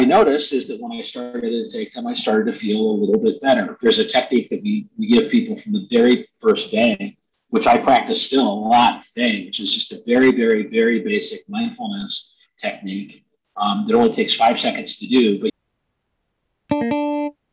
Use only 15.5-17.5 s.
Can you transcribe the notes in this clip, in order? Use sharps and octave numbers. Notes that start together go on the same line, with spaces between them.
D4
A#3
D4